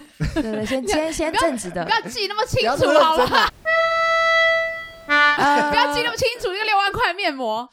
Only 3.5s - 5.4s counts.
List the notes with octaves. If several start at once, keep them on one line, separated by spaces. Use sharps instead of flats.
E5
D4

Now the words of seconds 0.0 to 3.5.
对对，先 先先正直的不，要记那么清楚好不好？